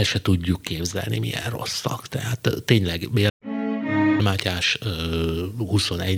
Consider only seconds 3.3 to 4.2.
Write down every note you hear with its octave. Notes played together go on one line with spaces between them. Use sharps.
A3 C#4
G#2 C#3 D#4